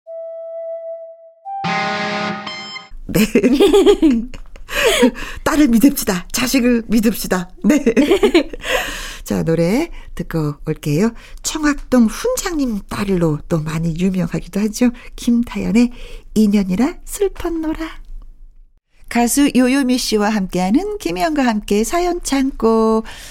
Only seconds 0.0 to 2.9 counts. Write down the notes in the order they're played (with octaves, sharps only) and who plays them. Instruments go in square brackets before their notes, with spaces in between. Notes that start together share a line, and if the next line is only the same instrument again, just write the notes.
[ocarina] E5
G5
[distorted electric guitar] F3 G#3
C6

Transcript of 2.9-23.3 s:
네. 딸을 믿읍시다. 자식을 믿읍시다. 네. 자, 노래 듣고 올게요. 청학동 훈장님 딸로 또 많이 유명하기도 하죠. 김다연의 인연이라 슬펐노라. 가수 요요미 씨와 함께하는 김혜영과 함께 사연 창고,